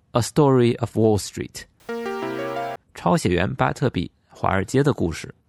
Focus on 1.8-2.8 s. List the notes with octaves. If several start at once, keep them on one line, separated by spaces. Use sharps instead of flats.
A#3 A#4
G4
C3 E4
C#5
F5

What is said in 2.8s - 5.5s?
抄写员巴特比华尔街的故事。